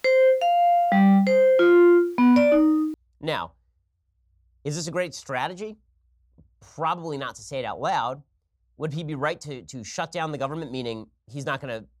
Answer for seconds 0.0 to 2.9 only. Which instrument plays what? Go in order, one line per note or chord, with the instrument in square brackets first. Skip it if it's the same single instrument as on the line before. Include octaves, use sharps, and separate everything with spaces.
[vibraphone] C5
F5
G3
C5
F4
B3
D5
D#4